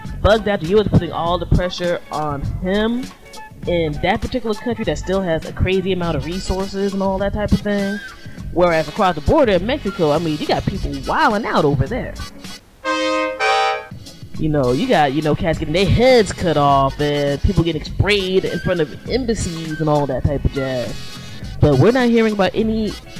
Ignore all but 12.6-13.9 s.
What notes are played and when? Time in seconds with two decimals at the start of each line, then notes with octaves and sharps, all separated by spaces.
12.85 D#4 C5
13.40 A4 B4 C#5 D#5 G5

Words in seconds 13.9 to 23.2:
You know, you got, you know, cats getting their heads cut off and people getting sprayed in front of embassies and all that type of jazz. But we're not hearing about any